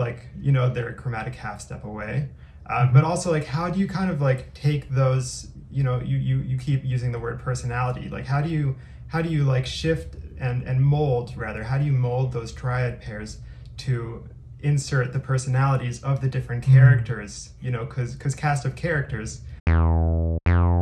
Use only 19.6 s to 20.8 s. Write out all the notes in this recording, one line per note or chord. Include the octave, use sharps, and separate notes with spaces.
E2
F2